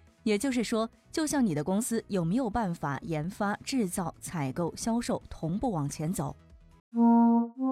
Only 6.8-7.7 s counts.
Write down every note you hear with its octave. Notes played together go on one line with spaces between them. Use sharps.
A#3
C4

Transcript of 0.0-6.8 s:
也就是说，就像你的公司有没有办法研发、制造、采购、销售同步往前走？